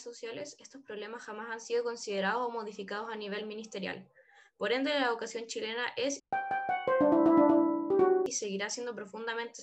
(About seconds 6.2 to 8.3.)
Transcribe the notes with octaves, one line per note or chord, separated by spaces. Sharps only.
G5
G5
F#5
C5
D4
E4
E4
D4
E4
G4
F#4